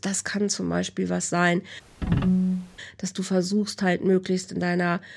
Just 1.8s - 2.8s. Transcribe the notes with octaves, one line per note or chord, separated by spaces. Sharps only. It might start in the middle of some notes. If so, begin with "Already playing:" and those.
B3
E3
C#3
C4
F#3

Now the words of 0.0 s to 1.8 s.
Das kann zum Beispiel was sein,